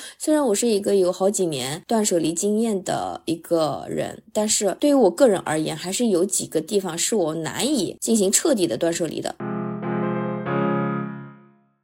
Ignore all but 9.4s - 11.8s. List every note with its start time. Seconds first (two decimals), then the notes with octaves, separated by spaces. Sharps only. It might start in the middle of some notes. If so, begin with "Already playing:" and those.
Already playing: C3 F3 G#3
9.82 C3 F3 G#3
10.03 C5
10.14 C5
10.46 C#3 F3 G#3 C#5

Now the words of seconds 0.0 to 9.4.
虽然我是一个有好几年断舍离经验的一个人，但是对于我个人而言，还是有几个地方是我难以进行彻底的断舍离的。